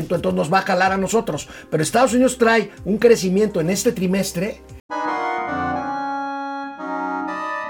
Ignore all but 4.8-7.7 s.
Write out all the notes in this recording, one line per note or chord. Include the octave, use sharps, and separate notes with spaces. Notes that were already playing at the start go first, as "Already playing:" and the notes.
D4 D#4 B4 G#5 B5
F4 A#4 D#5 F#5 C6 C#6
F2 D3 C4 D4 D5 F#5
C#4 G#5
F#3 C#4 D#4
D5 D#5 A5 B5 D#6